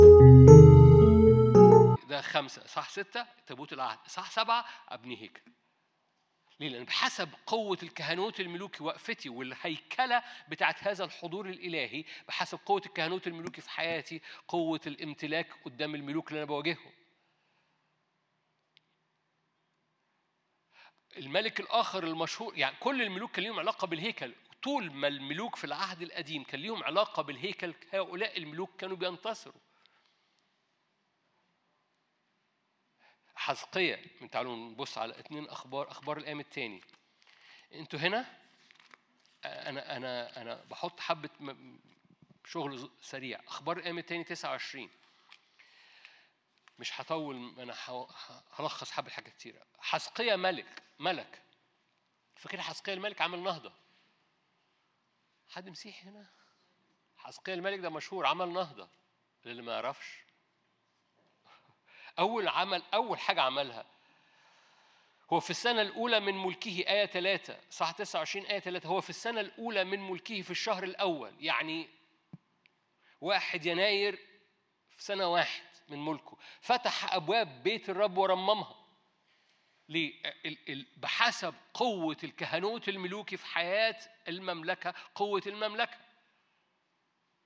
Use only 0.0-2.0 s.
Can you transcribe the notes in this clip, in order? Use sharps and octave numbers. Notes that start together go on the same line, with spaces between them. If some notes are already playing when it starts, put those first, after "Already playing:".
Already playing: E2 G#4
C3
D#3 A4
E2
A3
B2
F#3 G#4
A4